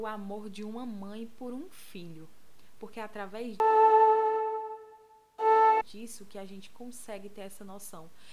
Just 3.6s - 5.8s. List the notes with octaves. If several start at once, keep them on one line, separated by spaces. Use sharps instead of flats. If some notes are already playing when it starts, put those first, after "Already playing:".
Already playing: A4
A4